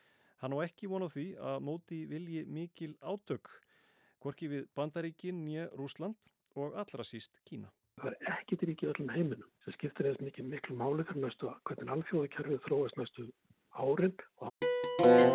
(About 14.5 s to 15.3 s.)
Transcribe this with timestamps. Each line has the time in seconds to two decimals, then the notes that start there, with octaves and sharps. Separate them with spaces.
14.62 B4
14.84 B5
14.99 B2 F3
15.18 C3 C6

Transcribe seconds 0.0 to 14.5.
Hann á ekki vonað því að Móti vilji mikil átök, hvorki við Bandaríkin, Nýja, Rúsland og allra síst Kína. Það er ekki til ríki öllum heiminum sem skiptir eða mikið miklu máli fyrir næstu að hvernig alþjóðakerfið þróast næstu árin og